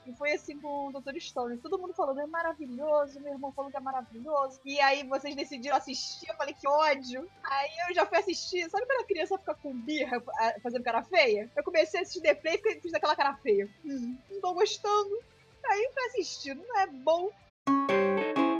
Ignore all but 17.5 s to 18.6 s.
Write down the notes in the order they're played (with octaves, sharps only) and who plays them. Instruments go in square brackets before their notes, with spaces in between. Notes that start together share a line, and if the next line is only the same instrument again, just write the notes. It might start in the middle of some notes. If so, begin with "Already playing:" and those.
[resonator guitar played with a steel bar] C#4
[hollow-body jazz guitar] G2 G4 C5 [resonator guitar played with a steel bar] C#5
[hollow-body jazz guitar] D#4 A4
[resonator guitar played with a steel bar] C#4 C5 [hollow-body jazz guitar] E4 G#4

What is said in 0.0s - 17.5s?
E foi assim com o Dr. Stone. Todo mundo falando, é maravilhoso, meu irmão falou que é maravilhoso. E aí vocês decidiram assistir, eu falei que ódio. Aí eu já fui assistir. Sabe quando a criança fica com birra fazendo cara feia? Eu comecei a assistir The Play e fiz aquela cara feia. Hum, não tô gostando. Aí fui assistir, não é bom.